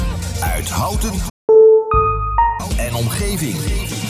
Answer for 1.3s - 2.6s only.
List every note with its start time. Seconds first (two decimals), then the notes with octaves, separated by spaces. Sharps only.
1.49 A4
1.91 G#1 D#6
2.38 A#5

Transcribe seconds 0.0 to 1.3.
Uit Houten